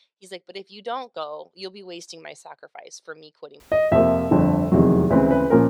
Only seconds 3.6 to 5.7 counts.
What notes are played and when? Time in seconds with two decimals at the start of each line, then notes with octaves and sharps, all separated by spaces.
3.72 D#5
3.91 F2 C3 F3 A#3 E5
4.31 G1 F2 D3
4.72 F1 E2 C3 D#3 F#3
5.10 D2 C#3 E3 G#3 C4 B4
5.31 B4
5.50 A#2 F3 A#3 C#4 A#4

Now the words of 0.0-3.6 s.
He's like, but if you don't go, you'll be wasting my sacrifice for me quitting